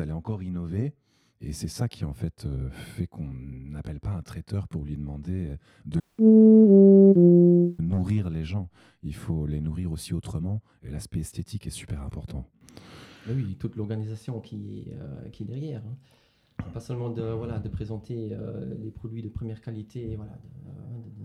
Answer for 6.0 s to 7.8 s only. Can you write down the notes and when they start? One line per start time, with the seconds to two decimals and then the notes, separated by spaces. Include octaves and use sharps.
6.20 A3
6.67 G3
7.15 F3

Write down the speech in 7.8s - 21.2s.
nourrir les gens. Il faut les nourrir aussi autrement. Et l'aspect esthétique est super important. Oui, toute l'organisation qui, qui est derrière. Pas seulement de, voilà, de présenter euh, les produits de première qualité, voilà, de,